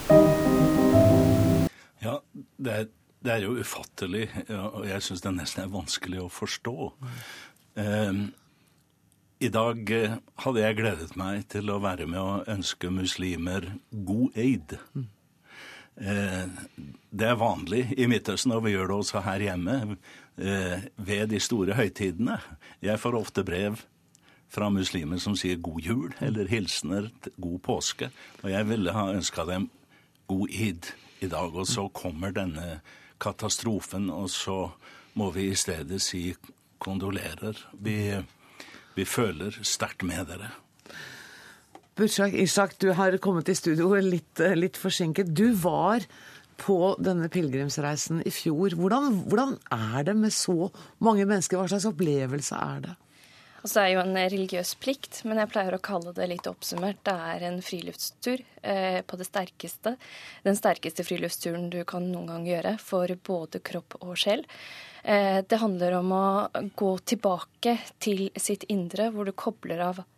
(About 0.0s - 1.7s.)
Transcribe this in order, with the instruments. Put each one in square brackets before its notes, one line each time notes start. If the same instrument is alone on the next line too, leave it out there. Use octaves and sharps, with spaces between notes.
[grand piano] D#3 G3 D#4 D#5
D#3
G3 C4 D#4
D#3
G3 C4 D#4
G2 E5
E3 G3 C4 D#4
G2
E3 G3 C4 D#4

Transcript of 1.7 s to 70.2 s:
Ja, det er, det er, jo ufattelig, og jeg syns det nesten er vanskelig å forstå. Ehm, I dag eh, hadde jeg gledet meg til å være med og ønske muslimer god eid. Eh, det er vanlig i Midtøsten, og vi gjør det også her hjemme eh, ved de store høytidene. Jeg får ofte brev fra muslimer som sier god jul, eller hilsener god påske. Og jeg ville ha ønska dem god id i dag. Og så kommer denne katastrofen, og så må vi i stedet si kondolerer. Vi, vi føler sterkt med dere. Bursak Ishak, du har kommet i studio litt, litt forsinket. Du var på denne pilegrimsreisen i fjor. Hvordan, hvordan, er det med så mange mennesker? Hva slags opplevelse er det? Altså, det er jo en religiøs plikt, men jeg pleier å kalle det litt oppsummert. Det er en friluftstur eh, på det sterkeste. Den sterkeste friluftsturen du kan noen gang gjøre for både kropp og sjel. Eh, det handler om å gå tilbake til sitt indre, hvor du kobler av